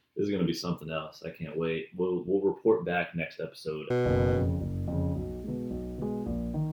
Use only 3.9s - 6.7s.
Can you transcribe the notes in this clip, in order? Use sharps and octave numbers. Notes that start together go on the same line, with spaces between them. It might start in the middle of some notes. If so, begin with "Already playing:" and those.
Already playing: B2
F#1
F2 C#3
F#1
F2 C#3
B1
B2 G#3
B1
B2 G#3
A#1
D#3